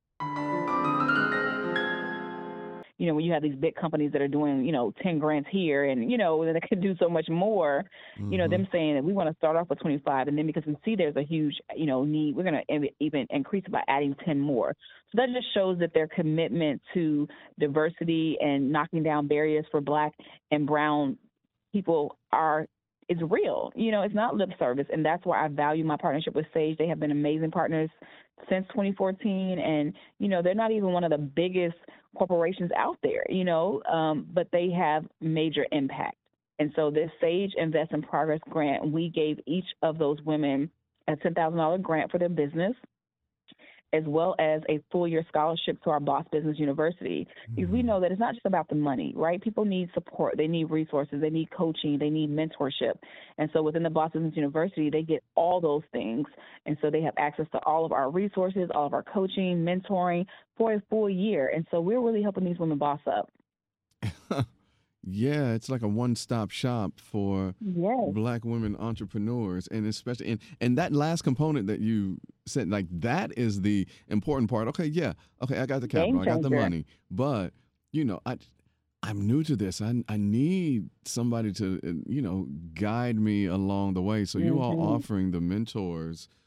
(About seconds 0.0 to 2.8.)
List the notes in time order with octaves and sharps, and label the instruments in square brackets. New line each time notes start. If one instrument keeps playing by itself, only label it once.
[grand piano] D3 [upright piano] B5
[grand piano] D4 [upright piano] B5
[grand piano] F3
[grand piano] C4 [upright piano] D6
[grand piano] D3 [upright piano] D#6
[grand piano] C4 [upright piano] E6
[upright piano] F6
[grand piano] G#3 [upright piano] F#6
[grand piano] C4 [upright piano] A#6
[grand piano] G#3
F3
[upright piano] G#6